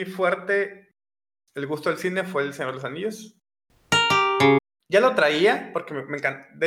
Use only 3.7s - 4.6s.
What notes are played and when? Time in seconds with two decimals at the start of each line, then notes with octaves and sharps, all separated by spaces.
3.92 A#4
4.10 G4
4.40 C#3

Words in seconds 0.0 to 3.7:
fuerte el gusto del cine fue El Señor de los Anillos.